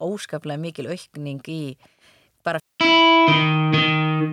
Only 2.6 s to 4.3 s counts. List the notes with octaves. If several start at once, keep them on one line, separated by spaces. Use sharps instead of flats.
E4
D#3
D#3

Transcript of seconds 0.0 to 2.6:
óskaplega mikil aukning í bara